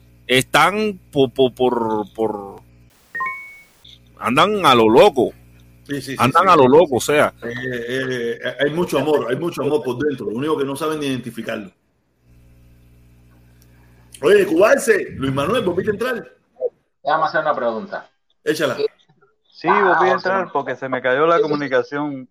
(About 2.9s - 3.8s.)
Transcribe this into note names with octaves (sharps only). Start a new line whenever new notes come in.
A#6
C6
C#7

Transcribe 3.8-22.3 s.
andan a lo loco, Sí, sí, andan sí. a lo loco, o sea, Eh, eh, hay mucho amor, hay mucho amor por dentro. Lo único que no saben identificarlo. Oye, Cubarse, Luis Manuel, ¿volviste a entrar? Déjame hacer una pregunta. Échala. Sí, volví a entrar porque se me cayó la comunicación.